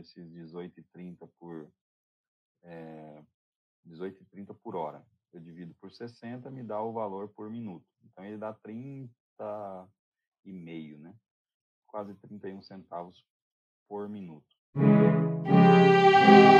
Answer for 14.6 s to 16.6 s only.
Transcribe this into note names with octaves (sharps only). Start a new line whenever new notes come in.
C#3 E3 G#3
C#3 F3 G#3 G4
C3 E3 G#3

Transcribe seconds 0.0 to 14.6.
esses 18,30 por é, 18,30 por hora, eu divido por 60, me dá o valor por minuto. Então, ele dá 30 e meio, né? Quase 31 centavos por minuto.